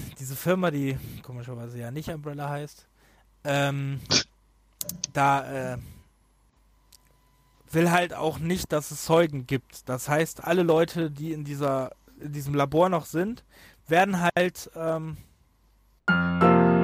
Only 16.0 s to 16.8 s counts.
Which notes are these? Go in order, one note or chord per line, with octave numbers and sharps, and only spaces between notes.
F2 F6
C3 F3 A#3 F4 E6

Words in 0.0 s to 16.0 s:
diese Firma, die komischerweise ja nicht Umbrella heißt, ähm, da äh, will halt auch nicht, dass es Zeugen gibt. Das heißt, alle Leute, die in dieser in diesem Labor noch sind, werden halt ähm,